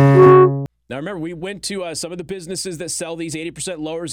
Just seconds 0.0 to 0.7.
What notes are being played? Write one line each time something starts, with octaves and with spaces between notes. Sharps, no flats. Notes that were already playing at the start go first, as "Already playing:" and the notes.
Already playing: C#3
F#4